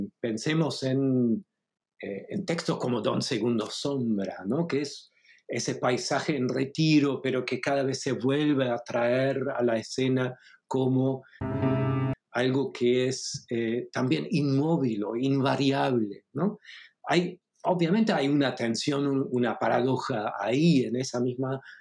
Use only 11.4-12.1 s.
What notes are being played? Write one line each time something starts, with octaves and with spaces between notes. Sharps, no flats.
G#2 C3
C#3
C3
G#2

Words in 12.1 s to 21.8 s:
algo que es eh, también inmóvil o invariable. ¿no? Hay, obviamente hay una tensión, una paradoja ahí en esa misma